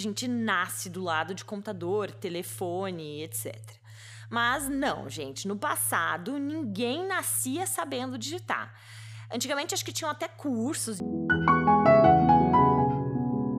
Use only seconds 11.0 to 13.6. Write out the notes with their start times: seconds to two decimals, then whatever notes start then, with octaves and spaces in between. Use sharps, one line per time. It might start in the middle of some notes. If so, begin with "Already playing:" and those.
Already playing: F#2 E3 G#3 B3
11.12 E3
11.30 E2 F#6
11.48 B3 C#6
11.66 G#3 G#5
11.85 C#3 E5
12.03 E2 F#5
12.21 B3
12.29 G#5
12.40 F#3
12.53 C#3 B5
12.77 B2 G#5
12.96 B2
13.15 B3
13.32 G#3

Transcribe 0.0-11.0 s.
gente nasce do lado de computador, telefone, etc. Mas não, gente, no passado ninguém nascia sabendo digitar. Antigamente acho que tinham até cursos